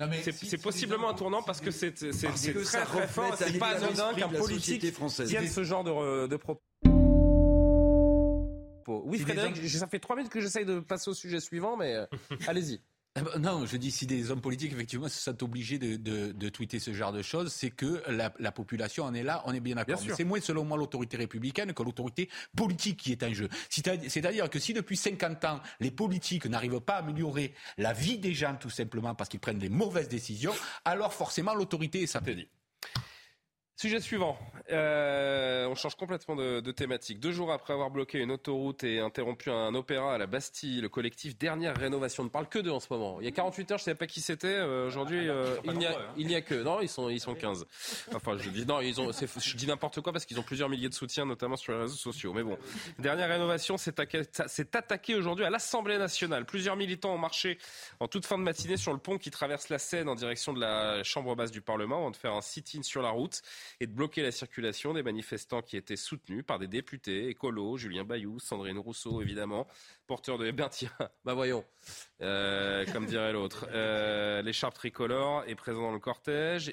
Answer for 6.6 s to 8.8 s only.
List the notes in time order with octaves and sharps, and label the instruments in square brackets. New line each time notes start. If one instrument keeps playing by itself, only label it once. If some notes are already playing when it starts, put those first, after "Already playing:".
[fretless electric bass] F1 E2 C4 [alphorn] D4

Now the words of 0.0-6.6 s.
Oui, c'est possiblement un tournant parce que c'est très très fort. C'est pas anodin qu'un politique tienne ce genre de propos.